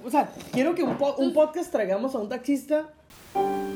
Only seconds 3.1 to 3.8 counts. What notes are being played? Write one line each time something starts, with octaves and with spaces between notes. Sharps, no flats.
D3 G3 C#4 G4 G5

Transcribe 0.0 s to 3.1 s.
O sea, quiero que un, po- un podcast traigamos a un taxista